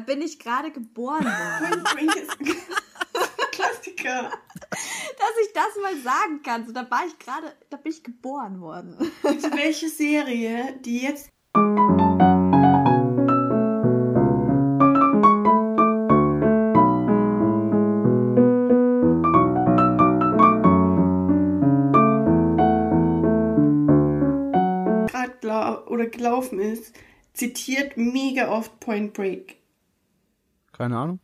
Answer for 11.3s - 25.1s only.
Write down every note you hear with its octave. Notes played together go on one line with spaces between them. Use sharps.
G#3 D6
B5
F#2
A5
F#2 F#5
C#3 G#5
F#5
G#5
B2 G#5
C#4
E6
A3
B2
C#2
C#3
C#4 D6
E6
D6
G#3
C#6
A3 B5
A3 D6
D2 C#6
A3
B1 B5
G#3
A2
G#3
B2
B3
B3
E2
D6
B1 C#6
F#5
B1
E6
B1 D6
E6
A3
C#6
D6
F#2 C#6
F#2
D4
C#3
A3 D6
E2
A3 F#5
E2
A3
D3
D2
C#4
F#3 F#5
A3